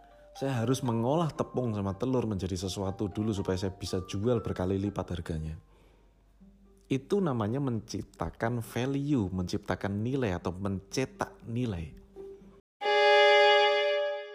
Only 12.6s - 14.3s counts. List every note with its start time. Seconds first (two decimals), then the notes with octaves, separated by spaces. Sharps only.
12.83 G#4 D5